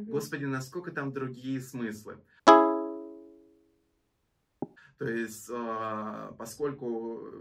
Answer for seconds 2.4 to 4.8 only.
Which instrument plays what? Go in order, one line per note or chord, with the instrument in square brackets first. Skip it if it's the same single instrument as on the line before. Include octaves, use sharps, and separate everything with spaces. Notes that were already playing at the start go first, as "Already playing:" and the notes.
[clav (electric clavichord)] C#4 E4 G#4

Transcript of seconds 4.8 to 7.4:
То есть, э, поскольку